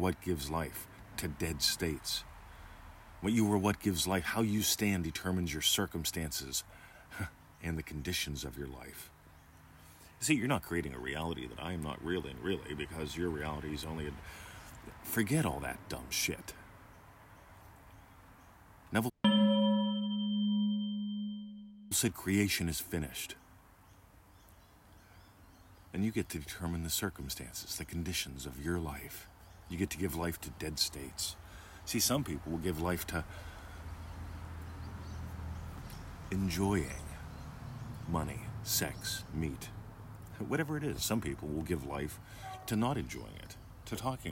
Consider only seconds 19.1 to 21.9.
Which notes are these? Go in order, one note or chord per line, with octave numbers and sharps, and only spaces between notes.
G#3 G7